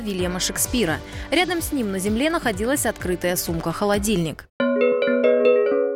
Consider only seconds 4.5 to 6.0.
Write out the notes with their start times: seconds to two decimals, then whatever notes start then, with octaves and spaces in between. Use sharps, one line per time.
4.60 B3 C#5
4.76 G#4
4.81 B4
4.92 B3
5.02 C#5
5.07 B3
5.24 G#4 B4 D#5
5.40 G#4
5.45 B4
5.56 G#4
5.66 C#5
5.71 C#4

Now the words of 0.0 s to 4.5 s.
Вильяма Шекспира. Рядом с ним на земле находилась открытая сумка-холодильник.